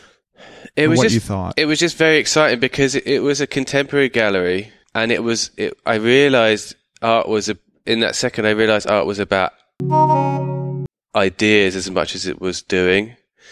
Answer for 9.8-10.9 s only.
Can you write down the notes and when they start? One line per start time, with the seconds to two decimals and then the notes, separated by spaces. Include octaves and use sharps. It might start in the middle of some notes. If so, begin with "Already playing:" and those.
Already playing: C#3 F3 C4 F#4
9.91 D#4
10.08 D#4
10.13 C#4